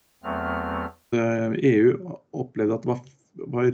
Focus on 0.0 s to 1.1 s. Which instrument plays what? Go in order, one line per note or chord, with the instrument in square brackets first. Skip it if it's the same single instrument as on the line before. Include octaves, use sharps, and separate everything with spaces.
[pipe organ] E2 F#3 A3 B3 C4 F6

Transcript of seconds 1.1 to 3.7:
eh, EU opplevde at det var, var